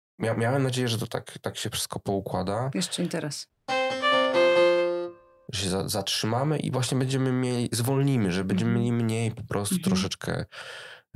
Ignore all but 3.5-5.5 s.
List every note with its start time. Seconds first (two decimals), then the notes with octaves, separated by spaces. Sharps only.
3.69 C4 C5
3.90 C4
4.02 D5
4.12 C3
4.34 F3 C5
4.56 F3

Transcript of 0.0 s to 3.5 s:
miałem nadzieję, że to tak, tak się wszystko poukłada. Jeszcze interes.